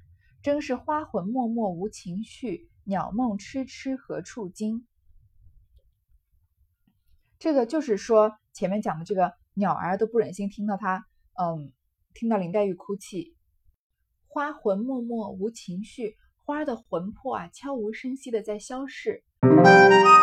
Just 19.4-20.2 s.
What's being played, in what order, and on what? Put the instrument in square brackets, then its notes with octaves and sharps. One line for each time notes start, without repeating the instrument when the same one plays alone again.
[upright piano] C3
D#3
F3
[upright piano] G3 [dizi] G5
[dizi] A#5
D#6